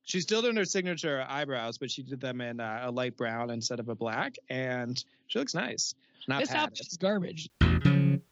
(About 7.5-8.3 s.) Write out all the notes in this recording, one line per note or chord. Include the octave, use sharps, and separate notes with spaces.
A1 E2 B2
C#3 F3 F#3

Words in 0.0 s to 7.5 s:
She's still doing her signature eyebrows, but she did them in uh, a light brown instead of a black, and she looks nice. Not This padded. outfit is garbage.